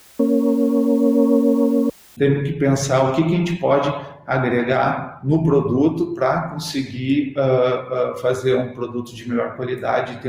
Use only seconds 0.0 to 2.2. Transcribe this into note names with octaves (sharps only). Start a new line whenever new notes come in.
A#3 C#4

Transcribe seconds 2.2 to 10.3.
Temos que pensar o que, que a gente pode agregar no produto para conseguir uh, uh, fazer um produto de melhor qualidade e ter